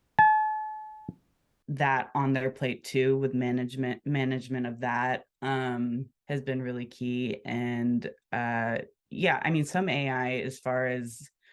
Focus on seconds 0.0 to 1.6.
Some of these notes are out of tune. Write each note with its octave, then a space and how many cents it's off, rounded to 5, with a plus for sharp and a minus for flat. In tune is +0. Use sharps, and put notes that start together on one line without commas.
A5 -40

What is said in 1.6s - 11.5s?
that on their plate too with management management of that um has been really key and uh yeah, I mean, some AI as far as